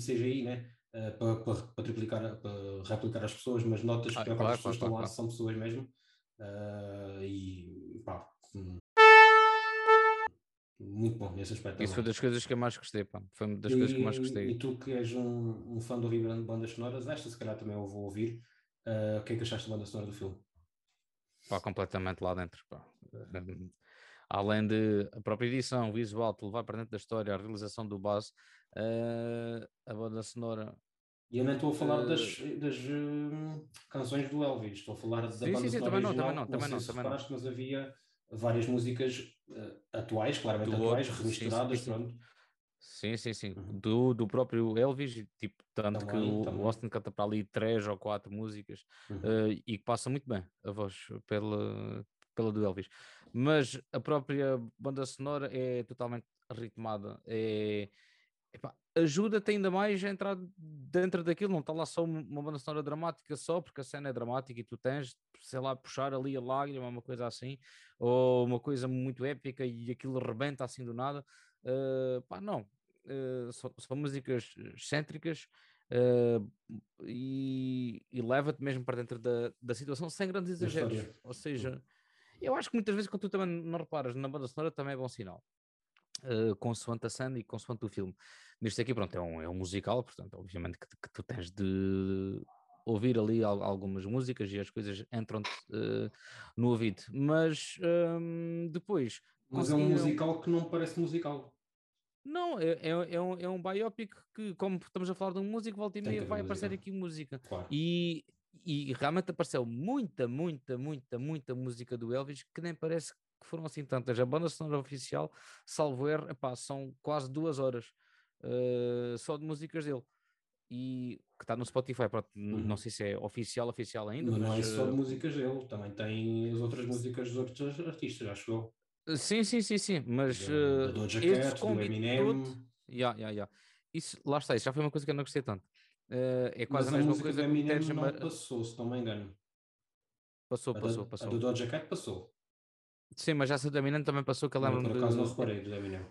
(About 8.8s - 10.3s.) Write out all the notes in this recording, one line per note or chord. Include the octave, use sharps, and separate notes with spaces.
A4
A4